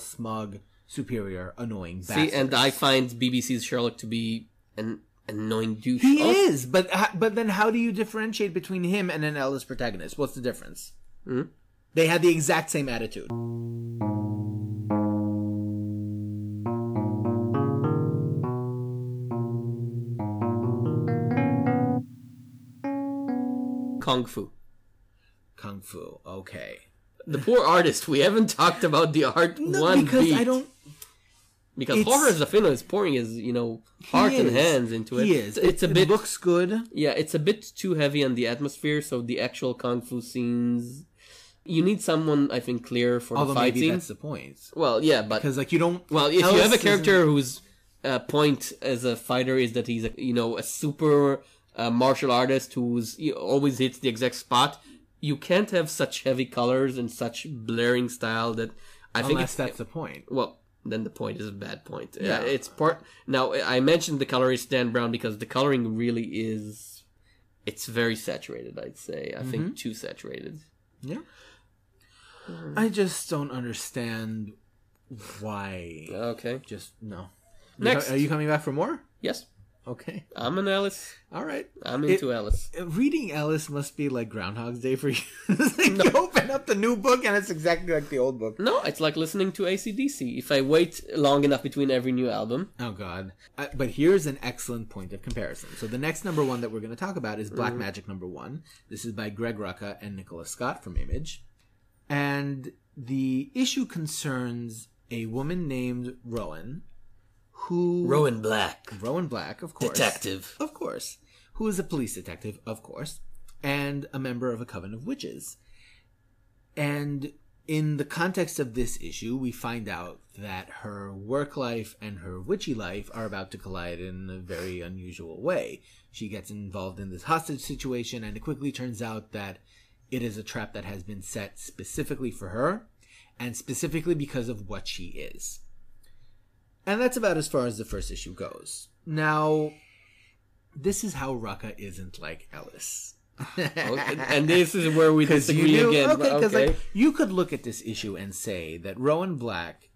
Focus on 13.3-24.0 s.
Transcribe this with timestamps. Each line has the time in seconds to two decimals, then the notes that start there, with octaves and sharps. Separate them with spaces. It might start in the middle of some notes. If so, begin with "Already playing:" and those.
Already playing: A#2
14.01 G#2
14.90 G#2
16.66 A#2
16.96 G#2
17.25 A#2
17.54 C#3
17.84 D#3
18.44 B2
19.31 A#2
20.19 G#2
20.41 A#2
20.64 B2
20.86 D#3
21.08 A#3
21.31 B3
21.37 C#4
21.66 B3
22.84 C#4
23.28 B3